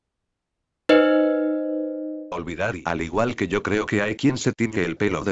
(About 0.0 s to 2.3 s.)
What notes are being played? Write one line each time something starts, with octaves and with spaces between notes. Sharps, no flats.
D#4 B4 C5 D#5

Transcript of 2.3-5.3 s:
olvidar y al igual que yo creo que hay quien se tiñe el pelo de